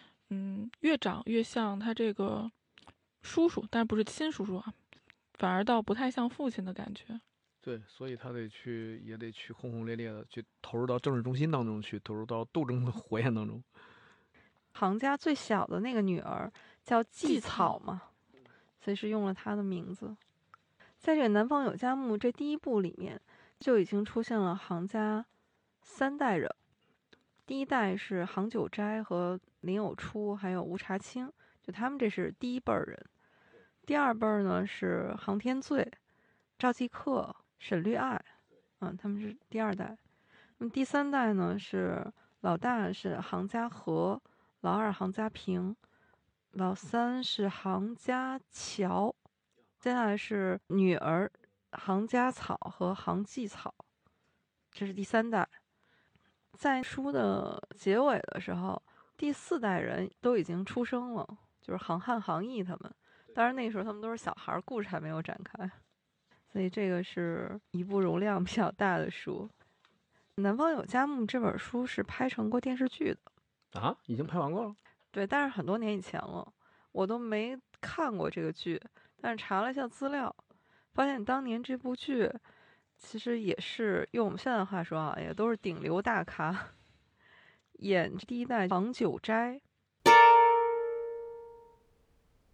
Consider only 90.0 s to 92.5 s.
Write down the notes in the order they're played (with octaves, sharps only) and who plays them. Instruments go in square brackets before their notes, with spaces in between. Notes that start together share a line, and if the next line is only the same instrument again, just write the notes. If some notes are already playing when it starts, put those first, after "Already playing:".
[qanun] A4 A#4 D5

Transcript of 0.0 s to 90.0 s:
嗯，越长越像他这个叔叔，但不是亲叔叔啊，反而倒不太像父亲的感觉。对，所以他得去，也得去轰轰烈烈的去投入到政治中心当中去，投入到斗争的火焰当中。行家最小的那个女儿叫季季草嘛，所以是用了她的名字。在这个《南方有佳木》这第一部里面，就已经出现了行家三代人。第一代是杭九斋和林有初，还有吴茶清，就他们这是第一辈儿人。第二辈儿呢是杭天醉、赵继客、沈绿爱，嗯，他们是第二代。那么第三代呢是老大是杭家和。老二杭家平，老三是杭家乔，接下来是女儿杭家草和杭继草，这是第三代。在书的结尾的时候，第四代人都已经出生了，就是杭汉、杭义他们。当然那个时候他们都是小孩，故事还没有展开，所以这个是一部容量比较大的书。《南方有佳木》这本书是拍成过电视剧的啊，已经拍完过了。对，但是很多年以前了，我都没看过这个剧。但是查了一下资料，发现当年这部剧其实也是用我们现在的话说啊，也都是顶流大咖。演第一代王九斋，